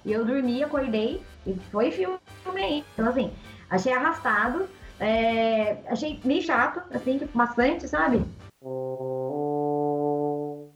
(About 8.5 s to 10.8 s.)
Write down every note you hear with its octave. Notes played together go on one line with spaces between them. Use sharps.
C3
C3
D3